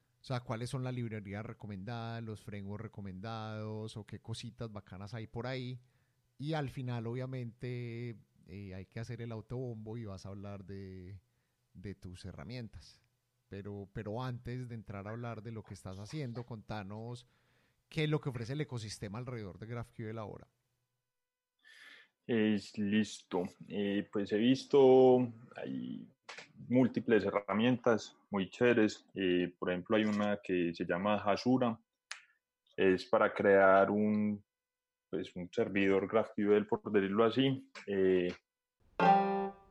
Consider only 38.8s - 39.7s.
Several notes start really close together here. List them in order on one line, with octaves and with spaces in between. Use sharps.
F3 G4 G3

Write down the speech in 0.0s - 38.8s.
O sea, cuáles son las librerías recomendadas, los frameworks recomendados o qué cositas bacanas hay por ahí. Y al final, obviamente, eh, hay que hacer el autobombo y vas a hablar de, de tus herramientas. Pero, pero antes de entrar a hablar de lo que estás haciendo, contanos qué es lo que ofrece el ecosistema alrededor de GraphQL ahora. Es listo. Eh, pues he visto, hay múltiples herramientas muy chéveres. Eh, por ejemplo, hay una que se llama Hasura. Es para crear un, pues, un servidor GraphQL, por decirlo así, eh,